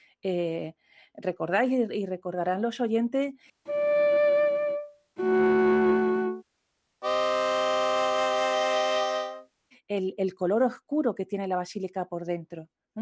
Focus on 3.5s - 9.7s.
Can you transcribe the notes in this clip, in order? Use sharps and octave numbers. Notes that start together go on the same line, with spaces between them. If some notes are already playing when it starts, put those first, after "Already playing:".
D5
A3 F#4
C4 G4 D#5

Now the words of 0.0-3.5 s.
eh, recordáis y, recordarán los oyentes